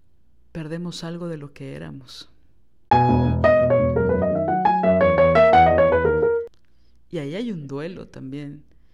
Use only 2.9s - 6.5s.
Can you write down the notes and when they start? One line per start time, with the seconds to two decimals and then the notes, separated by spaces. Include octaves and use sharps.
2.91 B2 G#5
3.09 E1
3.26 E1
3.44 E1 D#5
3.61 B2
3.70 C#5
3.78 E1
3.96 F#2 A#4
4.09 B4
4.13 F#2
4.22 D#5
4.31 D#3 E5
4.48 F#3 F#5
4.65 F#3 G#5
4.83 F#2 E5
5.00 E2 C#5
5.18 E2 C#5
5.35 A#3 E5
5.53 E2 F#5
5.66 D#5
5.70 E2
5.78 C#5
5.88 E2 B4
6.04 D#2 A#4
6.22 A#4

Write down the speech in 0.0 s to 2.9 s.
perdemos algo de lo que éramos.